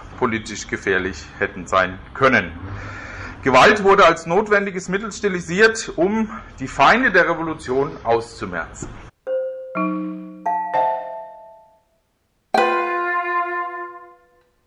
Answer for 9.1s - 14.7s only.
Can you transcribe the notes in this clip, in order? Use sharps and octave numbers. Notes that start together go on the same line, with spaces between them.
C5
F#3 D#4
F5 A5
C5 D#5 E5 F#5 A5
F4 B4 G5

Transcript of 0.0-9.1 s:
politisch gefährlich hätten sein können. Gewalt wurde als notwendiges Mittel stilisiert, um die Feinde der Revolution auszumerzen.